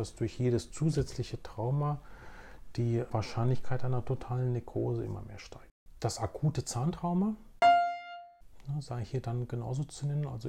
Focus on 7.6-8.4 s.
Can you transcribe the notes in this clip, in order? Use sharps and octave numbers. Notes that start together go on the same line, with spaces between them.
F5